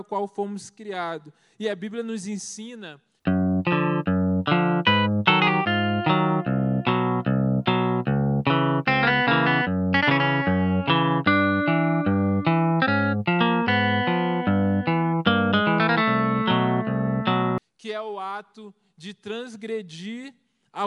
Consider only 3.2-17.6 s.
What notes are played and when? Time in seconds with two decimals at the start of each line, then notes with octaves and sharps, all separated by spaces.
3.27 F#2
3.67 F3
3.72 D3
4.07 F#2
4.47 D3 F3
4.87 G#2 B4
5.27 D#3 F#3 A4
5.42 G#4
5.47 G4
5.66 G#2 F4
6.06 D#3 F#3
6.46 C2
6.87 B2 F#3
7.26 C2
7.67 B2 F#3
8.07 C#2
8.47 C#3 E3
8.87 C#2 C4
9.03 A#3
9.07 B3
9.27 C#3 E3 A#3
9.46 B3
9.67 F#2
9.94 C#4
10.03 D4
10.08 C#3 E3 C#4
10.20 C#4
10.47 F#2
10.88 C#3 E3
11.26 G2 D4
11.68 E3
12.06 G2
12.47 E3
12.82 C4
12.87 G#2 C#4
13.27 F3
13.41 A#3
13.67 G#2 B3
14.07 F3
14.47 G2
14.87 E3
15.26 G2 A#3
15.54 G#3
15.67 E3
15.80 A3
15.89 A#3
15.98 A3
16.08 C2
16.47 B2 F#3
16.87 C2
17.27 B2 F#3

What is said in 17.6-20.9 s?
que é o ato de transgredir a